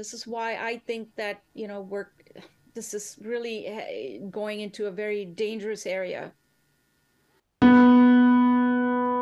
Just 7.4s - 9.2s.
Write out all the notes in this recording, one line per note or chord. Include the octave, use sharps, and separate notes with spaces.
B3